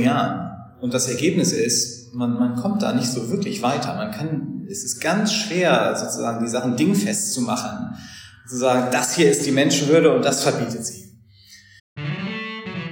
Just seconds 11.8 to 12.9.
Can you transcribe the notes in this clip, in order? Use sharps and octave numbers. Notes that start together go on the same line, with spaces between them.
D3
E3
F#3
G3
A3
F#3
E3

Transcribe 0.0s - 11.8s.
Jahren. Und das Ergebnis ist, man, man kommt da nicht so wirklich weiter. Man kann, es ist ganz schwer, sozusagen die Sachen dingfest zu machen. Zu sagen, das hier ist die Menschenwürde und das verbietet sie.